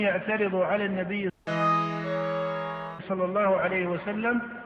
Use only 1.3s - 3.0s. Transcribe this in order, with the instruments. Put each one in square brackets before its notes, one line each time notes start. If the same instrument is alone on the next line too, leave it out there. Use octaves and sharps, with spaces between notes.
[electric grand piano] E3 G#3 F#6 [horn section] G#4 D#5
[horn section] G#4 A#4 C#5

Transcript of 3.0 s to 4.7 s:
صلى الله عليه وسلم